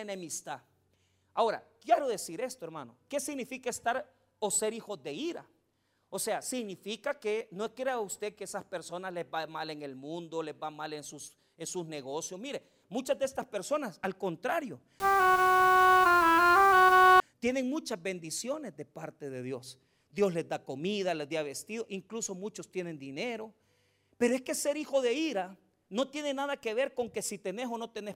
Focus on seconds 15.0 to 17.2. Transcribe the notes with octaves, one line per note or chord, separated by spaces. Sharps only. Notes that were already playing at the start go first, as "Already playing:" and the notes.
G4
F#4
F#4
F4
E4
F4
G4
F#4
F#4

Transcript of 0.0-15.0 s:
enemistad. Ahora, quiero decir esto, hermano. ¿Qué significa estar o ser hijos de ira? O sea, significa que no crea usted que esas personas les va mal en el mundo, les va mal en sus, en sus negocios. Mire, muchas de estas personas, al contrario,